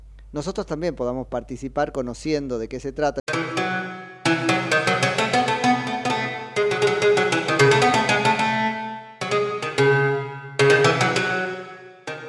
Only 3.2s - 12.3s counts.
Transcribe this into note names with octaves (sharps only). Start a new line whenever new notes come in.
D#3
E3
F#3
E3
F#3
D#3
F#3
F#3
A3
B3
A3
B3
A3
B3
A3
G#3
F#3
G#3
F#3
G#3
F#3
E3
D#3
C#3
A3
B3
A3
G#3
A3
A3
F#3
G#3
D#3
C#3
C#3
D#3
E3
F#3
F#3
D#3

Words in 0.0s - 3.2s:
nosotros también podamos participar conociendo de qué se trata.